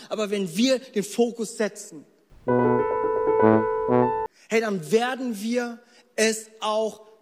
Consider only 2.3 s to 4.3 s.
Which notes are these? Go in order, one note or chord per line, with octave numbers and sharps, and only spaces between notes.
B2 B4
B4
A4
A4
B4
A4
B4
A4
A2 B4
A4
B2 B4
A5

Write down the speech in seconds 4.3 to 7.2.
hey, dann werden wir es auch